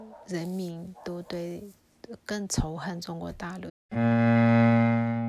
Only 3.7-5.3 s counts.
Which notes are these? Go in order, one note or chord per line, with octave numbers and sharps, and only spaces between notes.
A#2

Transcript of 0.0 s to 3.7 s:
人民都对更仇恨中国大陆。